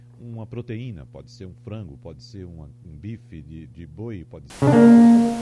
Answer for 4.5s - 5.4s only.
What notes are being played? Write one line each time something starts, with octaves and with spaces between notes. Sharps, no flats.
C#3
D4
A#3